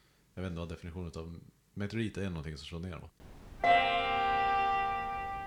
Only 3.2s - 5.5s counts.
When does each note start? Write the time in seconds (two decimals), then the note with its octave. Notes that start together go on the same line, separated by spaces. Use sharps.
3.64 A#3 C4 G4 F5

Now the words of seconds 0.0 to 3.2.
Jag vet inte vad definitionen av meteorit är någonting som slår ner va?